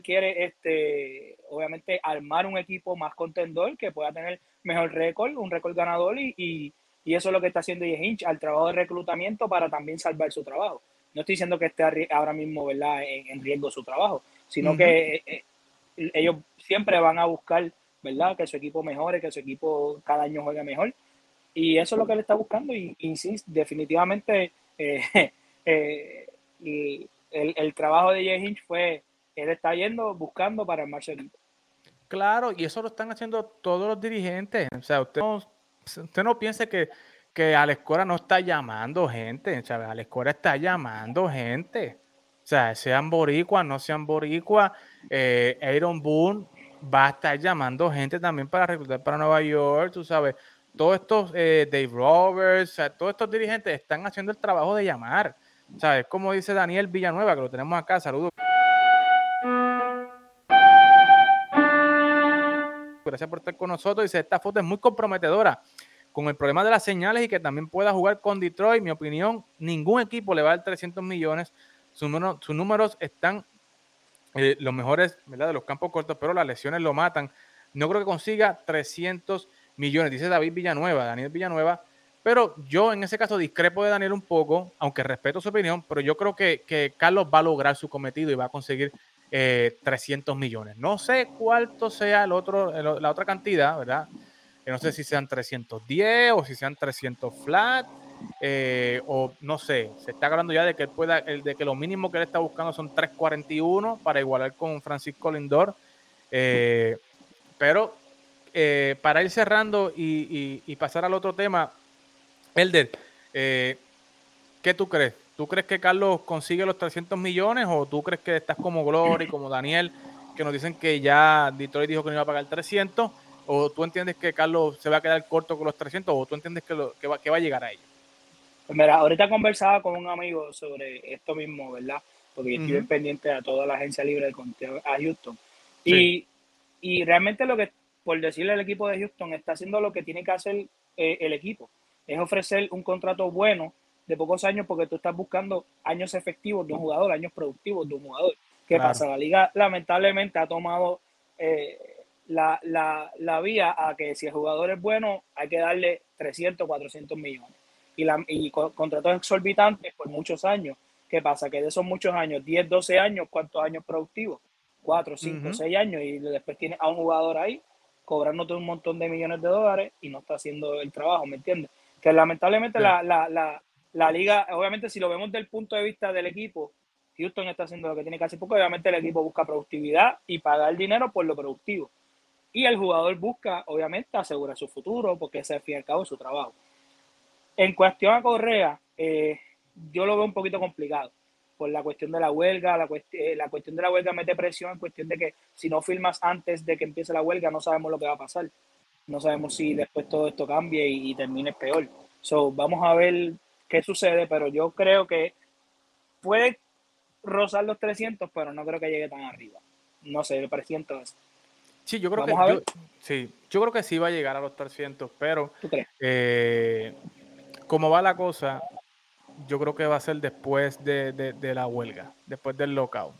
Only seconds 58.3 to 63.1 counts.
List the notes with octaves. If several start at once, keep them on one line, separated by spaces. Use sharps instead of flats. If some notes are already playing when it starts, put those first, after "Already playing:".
F#5
B3
G5
D4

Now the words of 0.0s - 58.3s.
quiere, este, obviamente, armar un equipo más contendor que pueda tener mejor récord, un récord ganador y, y, eso es lo que está haciendo Hinch al trabajo de reclutamiento para también salvar su trabajo. No estoy diciendo que esté ahora mismo ¿verdad? En, riesgo su trabajo, sino que eh, eh, ellos siempre van a buscar ¿verdad? que su equipo mejore, que su equipo cada año juegue mejor. Y eso es lo que él está buscando. Y, sí, definitivamente eh, el, trabajo de Jay Hinch fue, él está yendo buscando para el su equipo. Claro, y eso lo están haciendo todos los dirigentes. O sea, usted no, usted no piense que que Alex Cora no está llamando gente, ¿sabes? Alex Cora está llamando gente. O sea, sean boricuas, no sean boricuas. Eh, Aaron Boone va a estar llamando gente también para reclutar para Nueva York, tú sabes. Todos estos, eh, Dave Roberts, todos estos dirigentes están haciendo el trabajo de llamar. ¿Sabes? Como dice Daniel Villanueva, que lo tenemos acá. Saludos,